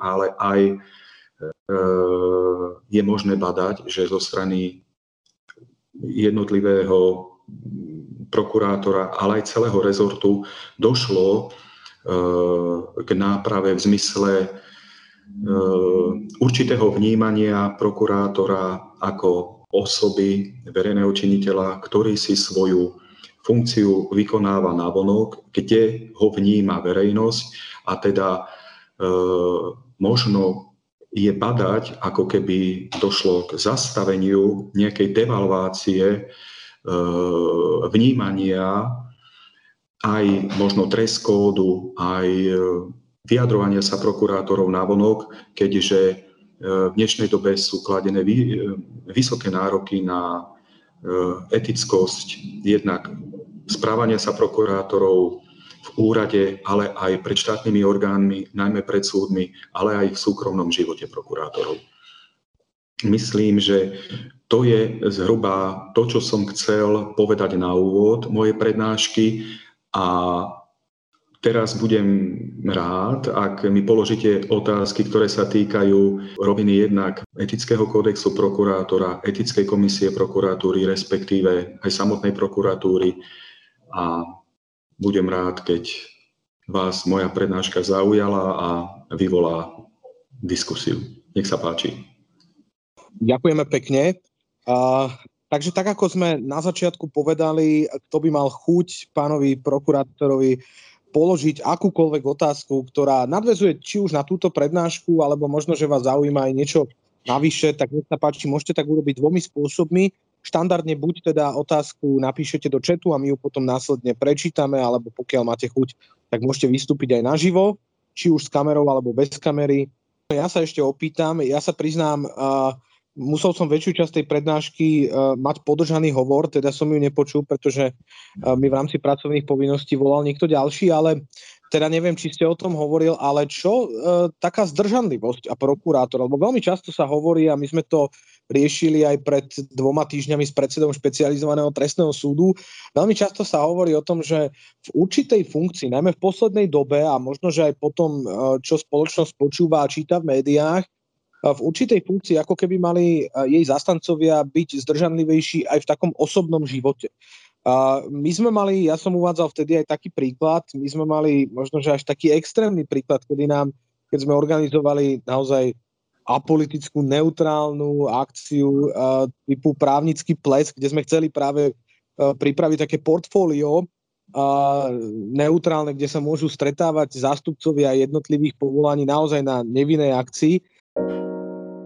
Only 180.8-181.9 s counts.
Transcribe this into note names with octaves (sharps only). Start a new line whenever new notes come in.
F#3 C4 D#4 A#4 C#5